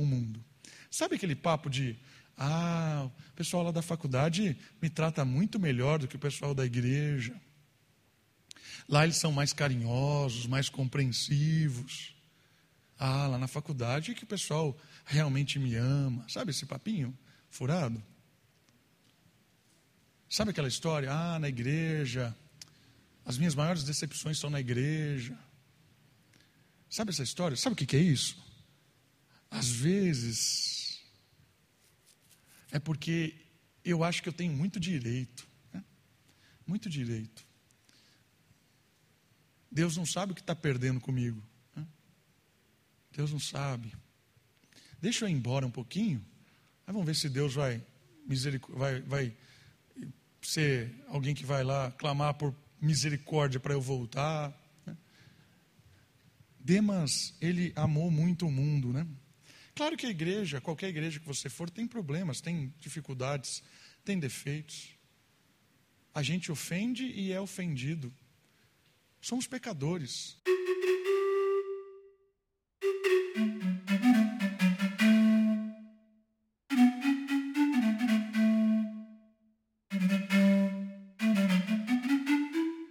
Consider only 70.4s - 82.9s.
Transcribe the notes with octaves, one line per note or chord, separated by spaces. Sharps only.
F#4
F#4
G4
F#4
G4
G4
G4
F#4
A3
F#3
G3
B3
A3
G3
F#3
G3
A3
C#4
B3
C#4
C#4
D4
B3
A3
B3
A3
A3
G3
F#3
G3
G3
A3
G3
F#3
A3
B3
B3
C#4
D4
E4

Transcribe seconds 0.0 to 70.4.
mundo. Sabe aquele papo de ah, o pessoal lá da faculdade me trata muito melhor do que o pessoal da igreja. Lá eles são mais carinhosos, mais compreensivos. Ah, lá na faculdade é que o pessoal realmente me ama. Sabe esse papinho furado? Sabe aquela história? Ah, na igreja. As minhas maiores decepções são na igreja. Sabe essa história? Sabe o que é isso? Às vezes é porque eu acho que eu tenho muito direito. Né? Muito direito. Deus não sabe o que está perdendo comigo. Né? Deus não sabe. Deixa eu ir embora um pouquinho. Aí vamos ver se Deus vai, vai, vai ser alguém que vai lá clamar por misericórdia para eu voltar. Né? Demas, ele amou muito o mundo, né? Claro que a igreja, qualquer igreja que você for, tem problemas, tem dificuldades, tem defeitos. A gente ofende e é ofendido. Somos pecadores,